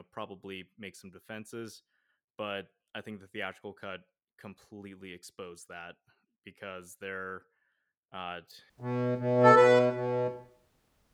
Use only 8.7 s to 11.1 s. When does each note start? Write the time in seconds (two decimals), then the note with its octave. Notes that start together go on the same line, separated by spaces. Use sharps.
8.81 B2
9.18 B2
9.43 A4
9.56 B2 B4
9.93 B2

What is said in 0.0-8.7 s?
probably make some defenses but I think the theatrical cut completely exposed that because they're uh